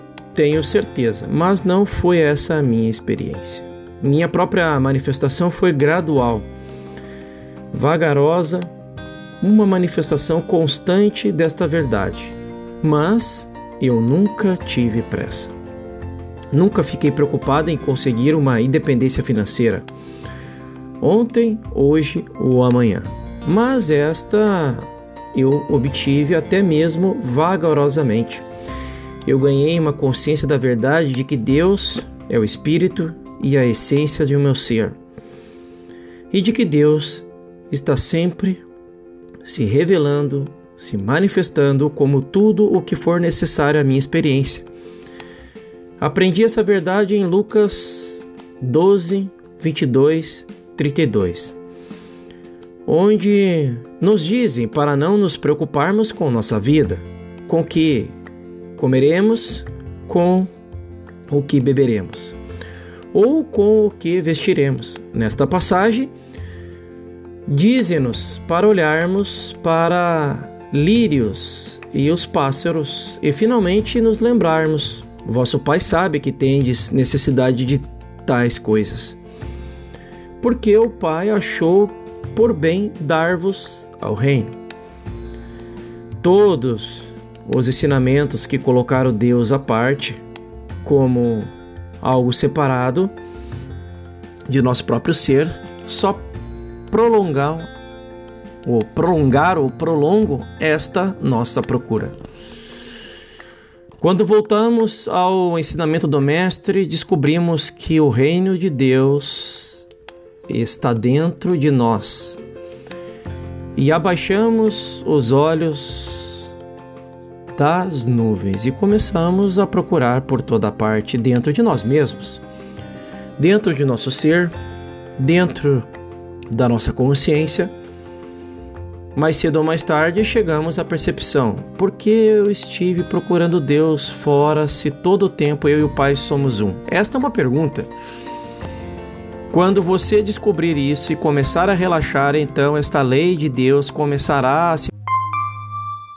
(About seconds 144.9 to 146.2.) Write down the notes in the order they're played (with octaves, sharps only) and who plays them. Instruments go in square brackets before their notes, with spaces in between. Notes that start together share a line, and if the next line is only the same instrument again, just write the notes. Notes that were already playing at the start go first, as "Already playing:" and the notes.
Already playing: [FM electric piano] G#2
C6
D6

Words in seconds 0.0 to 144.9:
tenho certeza, mas não foi essa a minha experiência. Minha própria manifestação foi gradual, vagarosa, uma manifestação constante desta verdade. Mas eu nunca tive pressa. Nunca fiquei preocupado em conseguir uma independência financeira. Ontem, hoje ou amanhã. Mas esta eu obtive até mesmo vagarosamente. Eu ganhei uma consciência da verdade de que Deus é o Espírito e a essência de meu ser. E de que Deus está sempre se revelando, se manifestando como tudo o que for necessário à minha experiência. Aprendi essa verdade em Lucas 12, 22, 32 onde nos dizem para não nos preocuparmos com nossa vida, com o que comeremos, com o que beberemos, ou com o que vestiremos. Nesta passagem, dizem-nos para olharmos para lírios e os pássaros e finalmente nos lembrarmos: vosso Pai sabe que tendes necessidade de tais coisas. Porque o Pai achou por bem dar-vos ao reino. Todos os ensinamentos que colocaram Deus à parte, como algo separado de nosso próprio ser, só prolongam ou prolongar ou prolongo esta nossa procura. Quando voltamos ao ensinamento do Mestre, descobrimos que o reino de Deus está dentro de nós. E abaixamos os olhos das nuvens e começamos a procurar por toda parte dentro de nós mesmos, dentro de nosso ser, dentro da nossa consciência. Mais cedo ou mais tarde chegamos à percepção: por que eu estive procurando Deus fora se todo o tempo eu e o Pai somos um? Esta é uma pergunta quando você descobrir isso e começar a relaxar, então esta lei de Deus começará a se